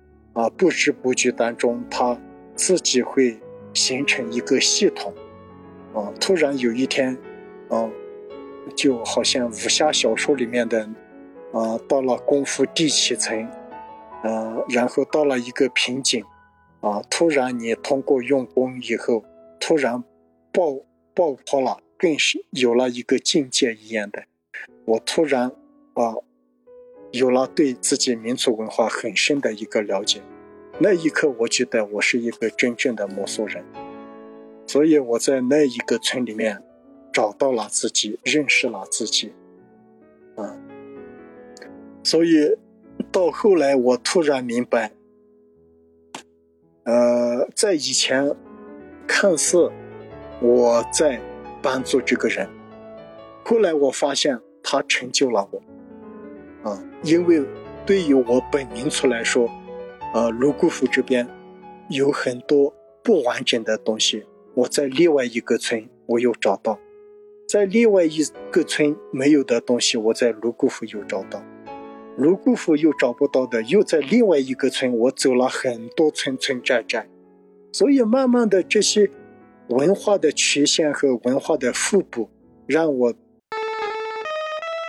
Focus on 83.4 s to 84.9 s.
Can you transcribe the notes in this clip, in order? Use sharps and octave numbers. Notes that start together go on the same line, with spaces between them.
A4
G#4
A4
D#5
E5